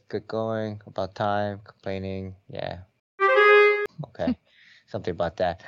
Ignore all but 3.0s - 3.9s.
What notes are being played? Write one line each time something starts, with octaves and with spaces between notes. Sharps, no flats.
G4
C5
G#4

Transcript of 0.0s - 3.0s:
Good going. About time. Complaining. Yeah.